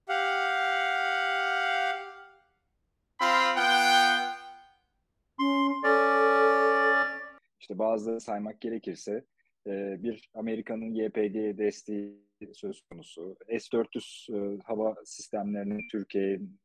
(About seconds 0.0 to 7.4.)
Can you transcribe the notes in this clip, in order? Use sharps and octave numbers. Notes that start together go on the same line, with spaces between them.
G4 F5 F#5
C4 F4 F5 B5 C6
B3 F4 F#5 G5
C#4 C6
C#4 A4 D5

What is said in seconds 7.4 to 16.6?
İşte bazı saymak gerekirse e, bir Amerika'nın YPG desteği söz konusu, S-400 e, hava sistemlerinin Türkiye